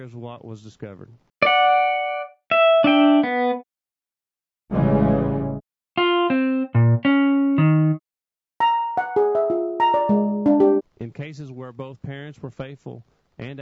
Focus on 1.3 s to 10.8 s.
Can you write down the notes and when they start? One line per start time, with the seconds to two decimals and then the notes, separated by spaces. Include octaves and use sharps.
1.43 D5 F#5
2.51 E5
2.84 D4 E5 G5
3.23 B3
4.72 A1 C#3 E3 G3 G#3
5.98 F4
6.30 C4
6.75 A#2
7.05 C#4
7.58 D#3
8.60 A#5
8.97 F#5
9.16 G#4
9.35 E5
9.50 F4
9.80 A#5
9.94 D5
10.09 G#3
10.46 D4
10.60 G4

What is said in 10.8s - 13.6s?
In cases where both parents were faithful and